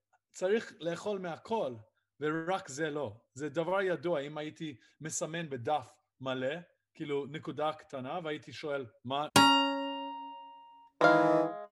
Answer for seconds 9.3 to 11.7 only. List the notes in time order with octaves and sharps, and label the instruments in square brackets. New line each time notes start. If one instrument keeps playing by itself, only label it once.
[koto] C#4 [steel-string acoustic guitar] A#5
[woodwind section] D#3 E3 [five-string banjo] G#3 F5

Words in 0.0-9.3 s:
צריך לאכול מהכל, ורק זה לא. זה דבר ידוע, אם הייתי מסמן בדף מלא, כאילו נקודה קטנה, והייתי שואל, מה,